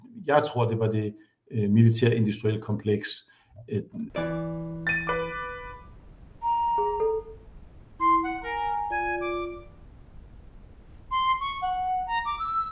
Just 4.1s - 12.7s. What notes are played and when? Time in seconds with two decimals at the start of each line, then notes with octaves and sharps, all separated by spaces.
4.16 E3 D5
4.87 A6 D#7
5.07 B4 D6
6.43 A#5
6.78 G#4
7.00 A4
8.00 E4 C6
8.23 F#5
8.42 A#4 G#5 A#5
8.90 F4 D5 G#5
9.20 D6
11.11 C6
11.40 C#6
11.62 F#5
12.06 A#5
12.25 D6
12.39 E6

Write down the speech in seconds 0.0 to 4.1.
jeg tror, det var det øh, militær-industrielle kompleks. Et,